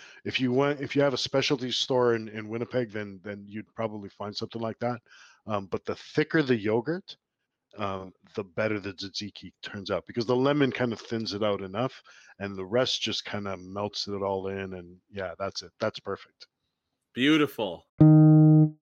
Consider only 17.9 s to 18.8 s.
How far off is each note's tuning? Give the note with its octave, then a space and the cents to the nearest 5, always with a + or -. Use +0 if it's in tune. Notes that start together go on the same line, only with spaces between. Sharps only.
D#3 -10